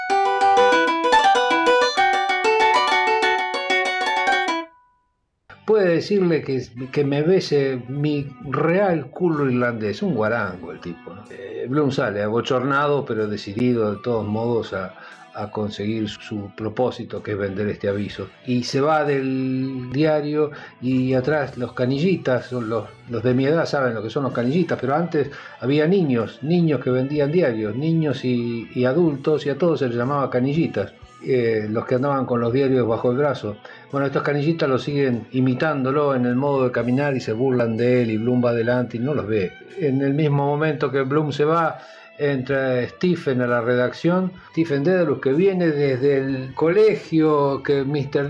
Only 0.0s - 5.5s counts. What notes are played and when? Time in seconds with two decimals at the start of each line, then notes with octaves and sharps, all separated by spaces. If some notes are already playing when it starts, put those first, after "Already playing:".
Already playing: F#5
0.10 G4
0.25 B4
0.41 G4
0.57 B4
0.72 E4
0.87 E4
1.04 B4
1.12 A5
1.19 D5
1.24 G5
1.35 B4 F#5
1.50 E4
1.66 B4
1.81 D5
1.97 F#4 G5
2.13 D5
2.29 F#4
2.44 A4
2.60 F#4 A5
2.74 D5 B5
2.87 F#4 A5
3.07 A4
3.22 F#4 A5
3.38 F#4
3.54 C#5
3.70 F#4
3.85 F#4 F#5
4.01 C#5
4.06 A5
4.16 F#4
4.27 F#4 G5
4.48 E4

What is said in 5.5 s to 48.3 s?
puede decirle que, que me bese mi real culo irlandés, un guarango el tipo. ¿no? Eh, Bloom sale abochornado pero decidido de todos modos a a conseguir su propósito, que es vender este aviso. Y se va del diario y atrás los canillitas, los, los de mi edad saben lo que son los canillitas, pero antes había niños, niños que vendían diarios, niños y, adultos, y a todos se les llamaba canillitas. Eh, los que andaban con los diarios bajo el brazo. Bueno, estos canillitas lo siguen imitándolo en el modo de caminar y se burlan de él y Bloom va adelante y no los ve. En el mismo momento que Bloom se va, entra Stephen a la redacción, Stephen Dedalus que viene desde el colegio que Mr.